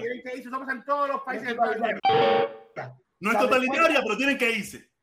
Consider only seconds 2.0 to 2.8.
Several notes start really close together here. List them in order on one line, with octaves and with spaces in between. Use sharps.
G5 A4 A#4 C5 C#5